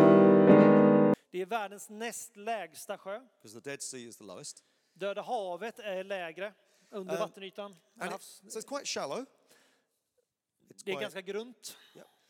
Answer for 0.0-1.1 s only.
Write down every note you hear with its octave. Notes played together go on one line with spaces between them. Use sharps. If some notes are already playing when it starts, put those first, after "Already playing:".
Already playing: D#3 G3 B3 E4
D#3 G#3 B3 D4